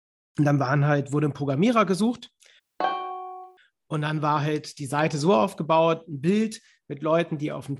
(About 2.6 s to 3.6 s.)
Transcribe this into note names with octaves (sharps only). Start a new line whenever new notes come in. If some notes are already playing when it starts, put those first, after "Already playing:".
F#4 G5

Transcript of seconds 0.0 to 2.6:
und dann waren halt, wurde ein Programmierer gesucht